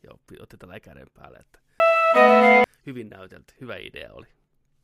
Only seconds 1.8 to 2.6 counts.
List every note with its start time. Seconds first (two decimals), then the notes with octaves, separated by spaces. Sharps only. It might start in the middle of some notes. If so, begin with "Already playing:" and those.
Already playing: E5
2.15 A3 B3 D#5
2.29 E5
2.42 F5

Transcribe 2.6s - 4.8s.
hyvin näytelty, hyvä idea oli.